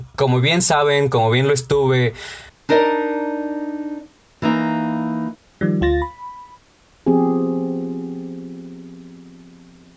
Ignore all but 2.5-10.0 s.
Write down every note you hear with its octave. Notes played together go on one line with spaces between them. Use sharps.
D4 D#4 A#4 D5 D#5
E3 A#3 D#4
D#3 F3 G3
D2 F4 A6 A#6
B5
F3 B3 C4 G4 G#4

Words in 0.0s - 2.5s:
Como bien saben, como bien lo estuve